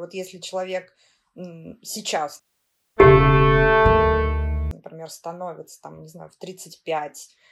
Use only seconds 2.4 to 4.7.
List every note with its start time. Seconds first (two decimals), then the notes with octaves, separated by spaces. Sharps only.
3.00 E1 C#3 A3 G4
3.85 D2 D#3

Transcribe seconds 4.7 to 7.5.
например, становится, там, не знаю, в 35,